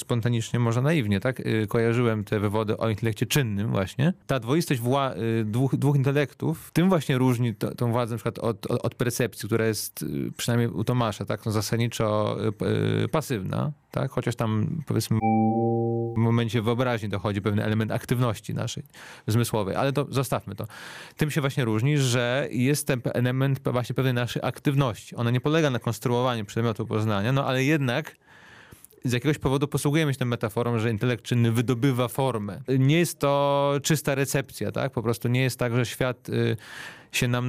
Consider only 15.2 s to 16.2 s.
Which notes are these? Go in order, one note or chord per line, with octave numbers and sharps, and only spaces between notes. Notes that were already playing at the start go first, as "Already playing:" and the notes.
Already playing: A2 G5
A#2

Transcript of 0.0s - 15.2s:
spontanicznie, może naiwnie, tak, kojarzyłem te wywody o intelekcie czynnym właśnie. Ta dwoistość wła- dwóch, dwóch intelektów, tym właśnie różni to, tą władzę na przykład od, od, od, percepcji, która jest przynajmniej u Tomasza, tak, no zasadniczo pasywna, tak? Chociaż tam powiedzmy w